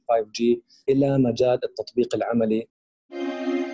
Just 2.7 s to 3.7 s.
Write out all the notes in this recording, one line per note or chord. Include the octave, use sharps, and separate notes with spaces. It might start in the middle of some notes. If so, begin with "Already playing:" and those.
C4 C#4 F4 D#5 G6 C7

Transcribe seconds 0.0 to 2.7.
5G إلى مجال التطبيق العملي